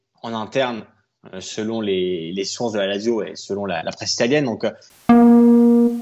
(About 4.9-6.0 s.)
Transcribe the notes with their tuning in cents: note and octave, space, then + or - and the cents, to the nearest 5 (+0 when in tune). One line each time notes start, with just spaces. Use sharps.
A#3 +25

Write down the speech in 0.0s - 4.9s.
en interne selon les, les, sources de la Lazio et selon la, la presse italienne. Donc